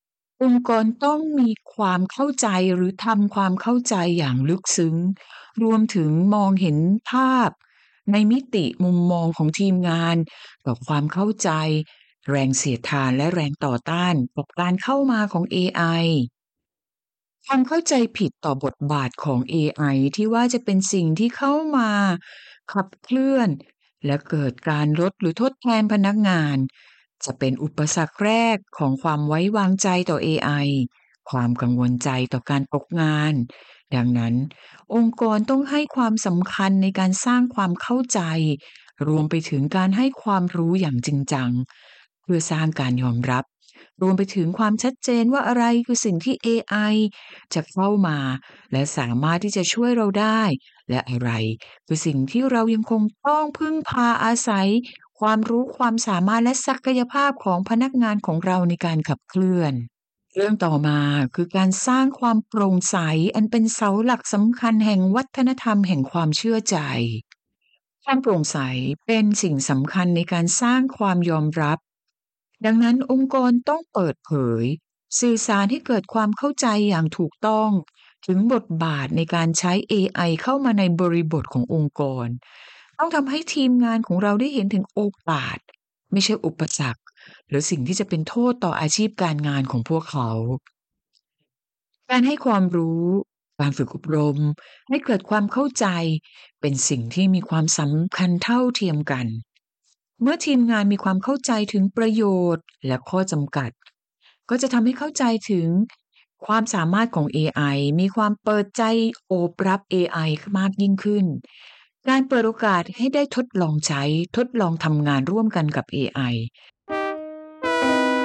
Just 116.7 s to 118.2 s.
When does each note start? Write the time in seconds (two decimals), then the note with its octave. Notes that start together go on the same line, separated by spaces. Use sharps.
116.89 D#4 G4
117.64 E4 B4
117.82 C4
117.88 D#4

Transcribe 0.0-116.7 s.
องค์กรต้องมีความเข้าใจหรือทำความเข้าใจอย่างลึกซึ้งรวมถึงมองเห็นภาพในมิติมุมมองของทีมงานกับความเข้าใจ แรงเสียดทานและแรงต่อต้านกับการเข้ามาของ AI ความเข้าใจผิดต่อบทบาทของ AI ที่ว่าจะเป็นสิ่งที่เข้ามา ขับเคลื่อนและเกิดการลดหรือทดแทนพนักงาน จะเป็นอุปสรรคแรกของความไว้วางใจต่อ AI ความกังวลใจต่อการตกงานดังนั้นองค์กรต้องให้ความสำคัญในการสร้างความเข้าใจรวมไปถึงการให้ความรู้อย่างจริงจังเพื่อสร้างการยอมรับ รวมไปถึงความชัดเจนว่าอะไรคือสิ่งที่ AI จะเข้ามาและสามารถที่จะช่วยเราได้และอะไรคือสิ่งที่เรายังคงต้องพึ่งพาอาศัยความรู้ความสามารถและศักยภาพของพนักงานของเราในการขับเคลื่อนเรื่องต่อมาคือการสร้างความโปร่งใสอันเป็นเสาหลักสำคัญแห่งวัฒนธรรมแห่งความเชื่อใจความโปร่งใสเป็นสิ่งสำคัญในการสร้างความยอมรับดังนั้นองค์กรต้องเปิดเผยสื่อสารให้เกิดความเข้าใจอย่างถูกต้อง ถึงบทบาทในการใช้ AI เข้ามาในบริบทขององค์กร ต้องทำให้ทีมงานของเราได้เห็นถึงโอกาสไม่ใช่อุปสรรคหรือสิ่งที่จะเป็นโทษต่ออาชีพการงานของพวกเขาการให้ความรู้การฝึกอบรมให้เกิดความเข้าใจเป็นสิ่งที่มีความสำคัญเท่าเทียมกันเมื่อทีมงานมีความเข้าใจถึงประโยชน์และข้อจำกัดก็จะทำให้เข้าใจถึง ความสามารถของ AI มีความเปิดใจ โอบรับ AI มากยิ่งขึ้น การเปิดโอกาสให้ได้ทดลองใช้ ทดลองทำงานร่วมกันกับ AI